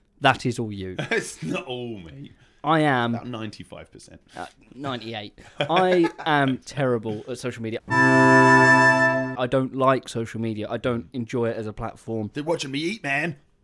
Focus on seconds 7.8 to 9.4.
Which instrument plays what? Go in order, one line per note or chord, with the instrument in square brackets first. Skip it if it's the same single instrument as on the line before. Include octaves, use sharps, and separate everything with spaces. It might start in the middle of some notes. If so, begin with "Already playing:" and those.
[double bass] C3 [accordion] E4 [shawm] A5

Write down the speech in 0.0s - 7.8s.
that is all you. it's not all me. I am About ninety-five percent. Uh, 98. I am terrible at social media.